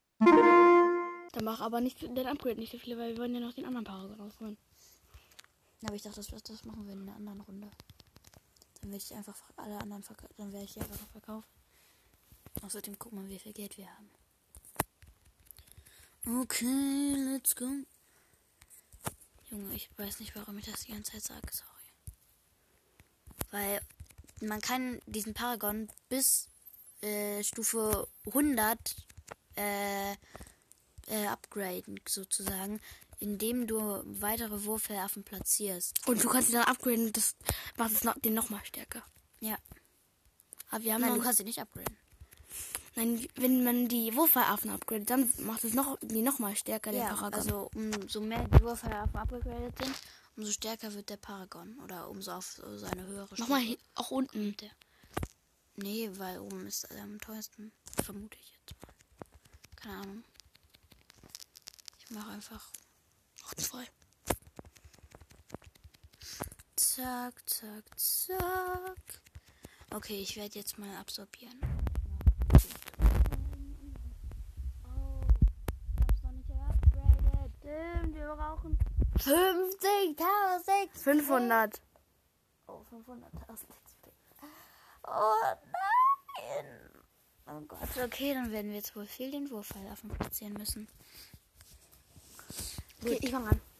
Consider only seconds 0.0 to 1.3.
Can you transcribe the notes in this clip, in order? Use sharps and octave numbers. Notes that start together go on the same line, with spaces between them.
A3
F4
D#4
A#4
F4